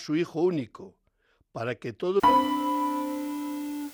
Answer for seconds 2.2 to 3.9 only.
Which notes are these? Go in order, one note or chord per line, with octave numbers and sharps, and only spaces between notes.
C4 D4 B5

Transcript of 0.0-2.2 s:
su Hijo único, para que todo